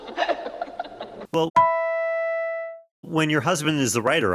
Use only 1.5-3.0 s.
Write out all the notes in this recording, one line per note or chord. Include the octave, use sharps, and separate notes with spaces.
E5 B5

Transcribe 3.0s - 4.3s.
when your husband is the writer